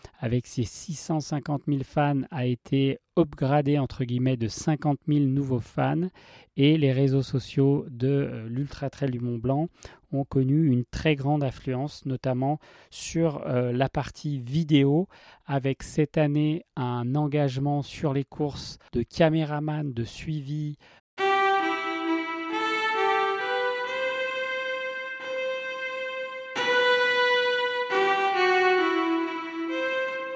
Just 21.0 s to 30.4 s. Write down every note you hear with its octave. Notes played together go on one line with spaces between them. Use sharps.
G4
E4
E4
A4
G4
B4
C5
C5
B4
G4
F#4
E4
E4
C5